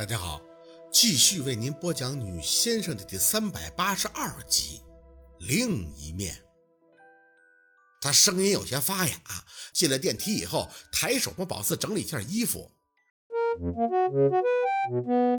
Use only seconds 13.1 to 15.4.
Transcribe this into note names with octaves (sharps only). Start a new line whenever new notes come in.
A#4
F2
A#3
F#4
C#3
F#4
B4
G5
B2
B3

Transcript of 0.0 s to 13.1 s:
大家好，继续为您播讲《女先生》的第三百八十二集。另一面，他声音有些发哑。进了电梯以后，抬手帮宝四整理一下衣服。